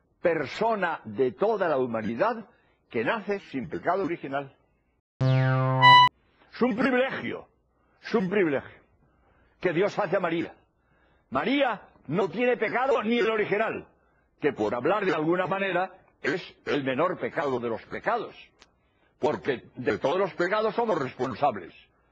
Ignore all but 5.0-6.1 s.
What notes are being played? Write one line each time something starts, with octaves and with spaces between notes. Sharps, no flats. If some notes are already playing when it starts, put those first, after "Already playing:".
C3
B5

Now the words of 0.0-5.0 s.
persona de toda la humanidad que nace sin pecado original.